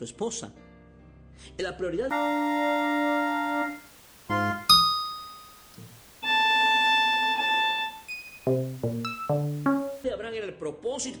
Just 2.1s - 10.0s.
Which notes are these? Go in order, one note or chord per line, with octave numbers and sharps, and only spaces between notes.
D4 F5 A#5
G#2 F4 C6
D#6
A5
A5
D#7
C3
A#2
E6
D3
C#4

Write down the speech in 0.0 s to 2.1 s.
esposa. La prioridad